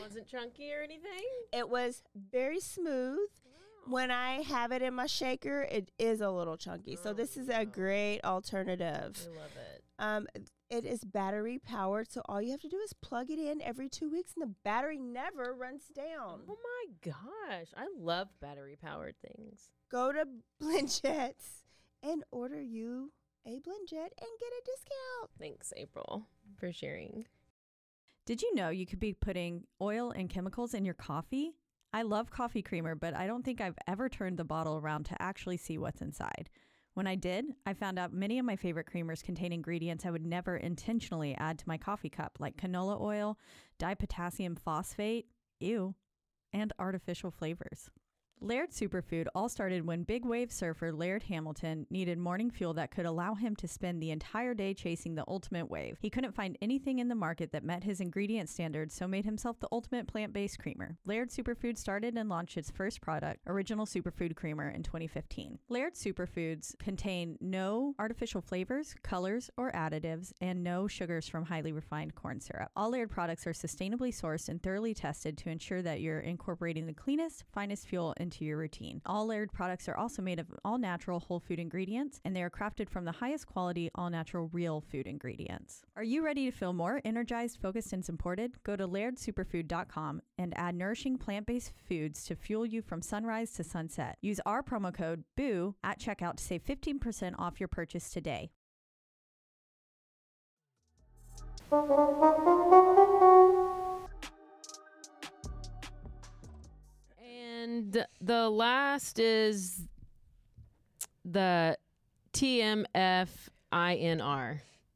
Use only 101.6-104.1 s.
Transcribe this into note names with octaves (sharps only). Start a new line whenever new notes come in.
D4
C#4
D4
D#4
F4
F#4
G4
F#4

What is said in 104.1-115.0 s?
And the last is the TMFINR.